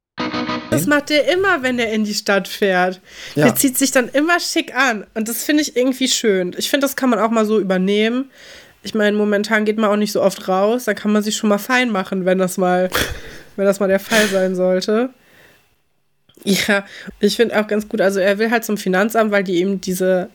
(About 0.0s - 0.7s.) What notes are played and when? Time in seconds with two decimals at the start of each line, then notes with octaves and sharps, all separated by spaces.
0.20 B3 D#4
0.34 B3 D#4
0.49 B3 D#4